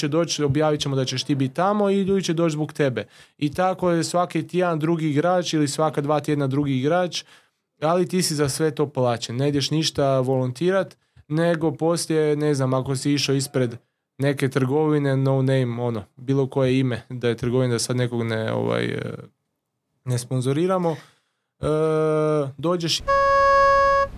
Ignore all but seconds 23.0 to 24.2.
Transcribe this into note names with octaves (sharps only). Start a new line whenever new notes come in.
C#5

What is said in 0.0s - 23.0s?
će doći, objavit ćemo da ćeš ti biti tamo i ljudi će doći zbog tebe. I tako je svaki tjedan drugi igrač ili svaka dva tjedna drugi igrač, ali ti si za sve to plaćen. Ne ideš ništa volontirat, nego poslije, ne znam, ako si išao ispred neke trgovine, no name, ono, bilo koje ime da je trgovina, da sad nekog ne, ovaj, e, ne sponzoriramo, e, dođeš